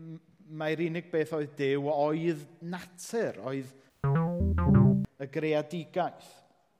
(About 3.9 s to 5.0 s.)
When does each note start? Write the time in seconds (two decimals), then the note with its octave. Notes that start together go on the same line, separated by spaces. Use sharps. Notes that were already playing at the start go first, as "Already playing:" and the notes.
4.04 C#3
4.15 E3
4.27 F3
4.40 E2 G3
4.58 F3
4.66 C#3 G3
4.74 A#2
4.85 C3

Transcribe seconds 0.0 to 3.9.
mae'r unig beth oedd dew oedd natur, oedd